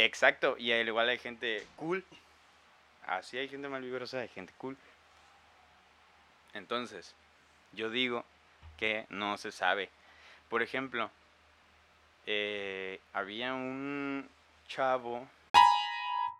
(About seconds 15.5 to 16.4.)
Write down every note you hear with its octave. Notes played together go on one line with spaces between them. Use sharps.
G#5 A#5 B5